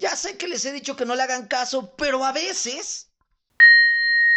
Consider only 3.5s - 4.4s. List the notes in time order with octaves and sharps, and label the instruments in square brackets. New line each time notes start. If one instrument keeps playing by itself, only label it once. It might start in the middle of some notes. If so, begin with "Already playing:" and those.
[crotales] A#6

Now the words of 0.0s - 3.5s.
Ya sé que les he dicho que no le hagan caso, pero a veces,